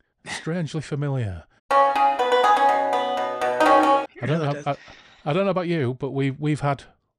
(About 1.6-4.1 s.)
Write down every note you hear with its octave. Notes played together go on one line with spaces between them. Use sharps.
C#3 C#4
C#3 G#4
B3 B4
B4
B3 G#4
C#4
B2
B3
B2
B2
D#4
D#3 C#4
C#4